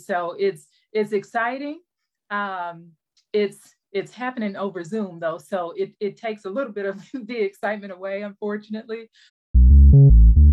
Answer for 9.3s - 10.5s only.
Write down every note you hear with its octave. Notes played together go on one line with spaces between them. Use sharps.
B1
C#2
C#3
A1
D2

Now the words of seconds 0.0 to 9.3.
So it's it's exciting. Um, it's it's happening over Zoom though, so it, it takes a little bit of the excitement away, unfortunately.